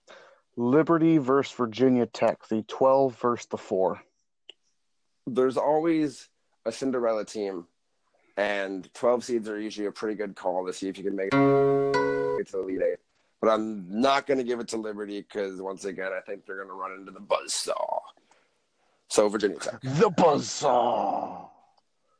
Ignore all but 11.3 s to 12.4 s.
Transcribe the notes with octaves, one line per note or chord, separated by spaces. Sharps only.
C#3
B4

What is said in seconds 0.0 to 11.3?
Liberty versus Virginia Tech, the 12 versus the 4. There's always a Cinderella team, and 12 seeds are usually a pretty good call to see if you can make